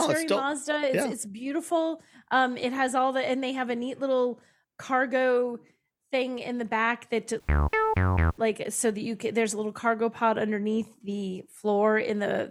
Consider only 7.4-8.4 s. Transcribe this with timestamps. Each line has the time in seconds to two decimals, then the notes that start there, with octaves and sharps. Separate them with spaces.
7.49 D2
7.73 A4
7.96 F#2
8.18 E2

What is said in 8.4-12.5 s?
like so that you can there's a little cargo pod underneath the floor in the,